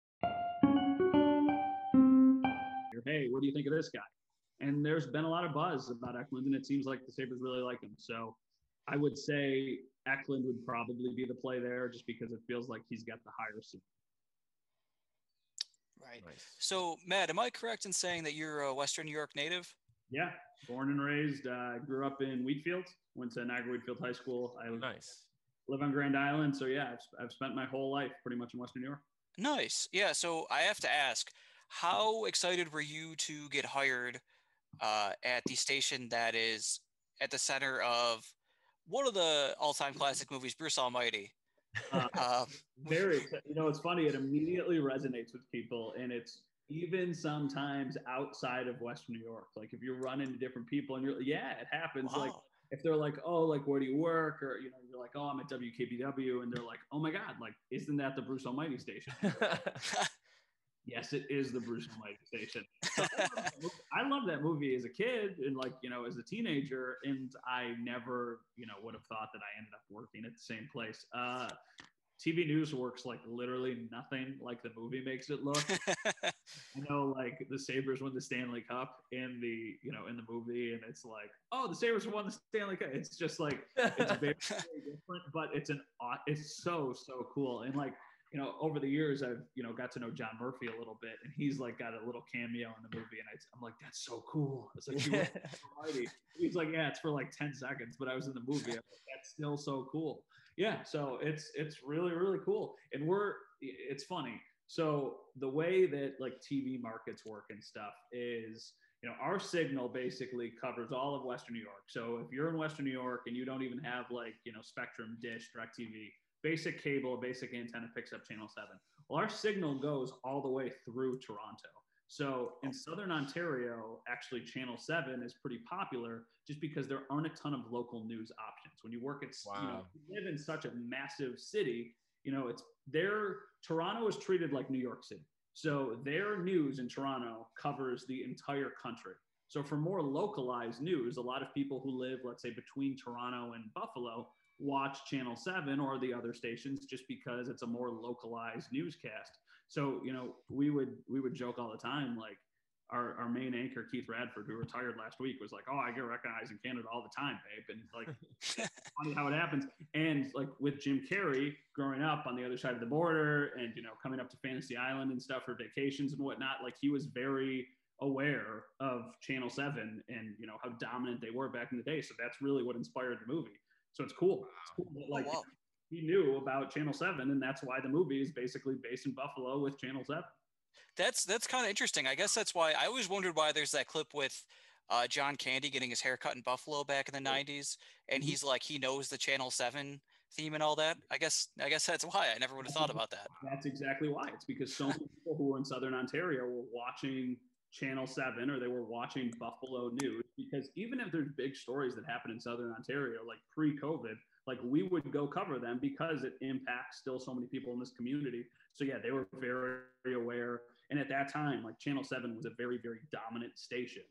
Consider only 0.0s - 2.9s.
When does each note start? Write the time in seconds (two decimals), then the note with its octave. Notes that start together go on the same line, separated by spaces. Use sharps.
0.23 F5
0.63 C#4
0.76 F#5
1.00 F#4
1.14 D4
1.49 G5
1.94 C4
2.44 G5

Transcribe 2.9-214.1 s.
Or hey, what do you think of this guy? And there's been a lot of buzz about Eklund, and it seems like the Sabres really like him. So I would say Eklund would probably be the play there just because it feels like he's got the higher seat. Right. Nice. So, Matt, am I correct in saying that you're a Western New York native? Yeah, born and raised. Uh, grew up in Wheatfield. Went to Niagara Wheatfield High School. I nice. live on Grand Island, so yeah, I've, I've spent my whole life pretty much in Western New York. Nice. Yeah. So I have to ask, how excited were you to get hired uh, at the station that is at the center of one of the all-time classic movies, Bruce Almighty. Uh, very, you know, it's funny. It immediately resonates with people, and it's even sometimes outside of Western New York. Like if you run into different people, and you're, yeah, it happens. Wow. Like if they're like, oh, like where do you work, or you know, you're like, oh, I'm at WKBW, and they're like, oh my god, like isn't that the Bruce Almighty station? yes, it is the Bruce Almighty station. So I love that movie as a kid and like, you know, as a teenager. And I never, you know, would have thought that I ended up working at the same place. Uh, TV news works like literally nothing like the movie makes it look. you know like the Sabres won the Stanley Cup in the, you know, in the movie and it's like, oh, the Sabres won the Stanley Cup. It's just like, it's very, very different, but it's an, it's so, so cool. And like, you know, over the years, I've, you know, got to know John Murphy a little bit and he's like got a little cameo in the movie. And I, am like, that's so cool. It's like, he's like, yeah, it's for like 10 seconds, but I was in the movie. Like, that's still so cool. Yeah. So it's, it's really, really cool. And we're, it's funny. So the way that like TV markets work and stuff is, you know, our signal basically covers all of Western New York. So if you're in Western New York and you don't even have like, you know, Spectrum, Dish, DirecTV, basic cable, a basic antenna picks up channel seven. Well, our signal goes all the way through Toronto. So in Southern Ontario, actually, Channel 7 is pretty popular just because there aren't a ton of local news options. When you work at, wow. you know, you live in such a massive city, you know, it's there. Toronto is treated like New York City. So their news in Toronto covers the entire country. So for more localized news, a lot of people who live, let's say, between Toronto and Buffalo watch Channel 7 or the other stations just because it's a more localized newscast. So, you know, we would we would joke all the time like our, our main anchor Keith Radford, who retired last week, was like, "Oh, I get recognized in Canada all the time, babe," and like, funny how it happens. And like with Jim Carrey growing up on the other side of the border, and you know, coming up to Fantasy Island and stuff for vacations and whatnot, like he was very aware of Channel Seven and you know how dominant they were back in the day. So that's really what inspired the movie. So it's cool. It's cool that, like oh, wow. he knew about Channel Seven, and that's why the movie is basically based in Buffalo with Channel Seven. That's that's kind of interesting. I guess that's why I always wondered why there's that clip with uh, John Candy getting his hair cut in Buffalo back in the '90s, and Mhm. he's like he knows the Channel Seven theme and all that. I guess I guess that's why I never would have thought about that. That's exactly why. It's because so many people who were in Southern Ontario were watching Channel 7 or they were watching Buffalo News. Because even if there's big stories that happen in Southern Ontario, like pre COVID, like we would go cover them because it impacts still so many people in this community. So yeah, they were very aware. And at that time, like Channel 7 was a very, very dominant station.